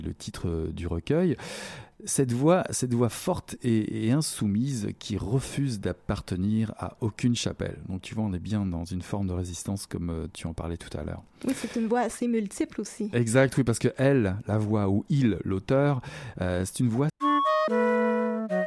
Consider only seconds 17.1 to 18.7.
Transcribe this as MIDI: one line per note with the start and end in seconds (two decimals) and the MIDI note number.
17.21 17.38 62
17.21 17.63 85
17.45 17.67 75
17.69 18.46 57
17.69 18.35 71
18.50 18.60 54
18.50 18.64 75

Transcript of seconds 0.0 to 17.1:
est le titre du recueil, cette voix, cette voix forte et, insoumise qui refuse d'appartenir à aucune chapelle. Donc tu vois, on est bien dans une forme de résistance comme euh, tu en parlais tout à l'heure. Oui, c'est une voix assez multiple aussi. Exact, oui, parce que elle, la voix ou il, l'auteur, euh, c'est une voix